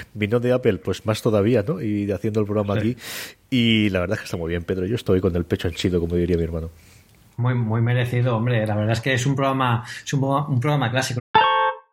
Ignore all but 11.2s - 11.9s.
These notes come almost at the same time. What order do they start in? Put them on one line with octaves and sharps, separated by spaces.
A4 A#5 C5 C#6